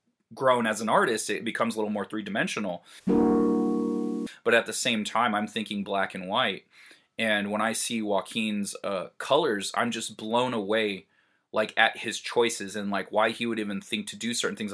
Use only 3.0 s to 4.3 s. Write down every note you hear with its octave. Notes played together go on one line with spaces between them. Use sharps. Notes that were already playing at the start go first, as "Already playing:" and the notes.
G3 A#3 D4 E4 F#4 A#4